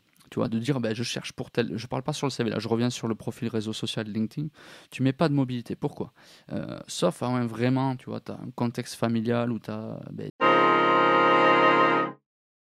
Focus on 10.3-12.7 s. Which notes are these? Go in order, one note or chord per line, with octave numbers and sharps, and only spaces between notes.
C#3 F3 G#3 C4 D#4 A#4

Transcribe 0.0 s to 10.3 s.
tu vois, de dire ben, je cherche pour tel. Je parle pas sur le CV, là, je reviens sur le profil réseau social LinkedIn. Tu mets pas de mobilité. Pourquoi? Euh, Sauf à vraiment, tu vois, tu as un contexte familial où tu as ben,